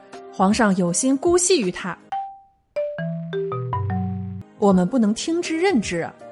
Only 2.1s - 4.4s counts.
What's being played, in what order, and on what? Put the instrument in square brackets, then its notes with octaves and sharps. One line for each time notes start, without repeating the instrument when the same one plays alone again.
[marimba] G5
D5
E3
G4
B2
G2
F#3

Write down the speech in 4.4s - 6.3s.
我们不能听之任之啊！